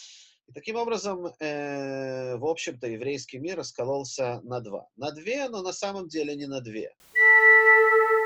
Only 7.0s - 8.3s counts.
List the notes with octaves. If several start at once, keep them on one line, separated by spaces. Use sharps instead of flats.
A4 B6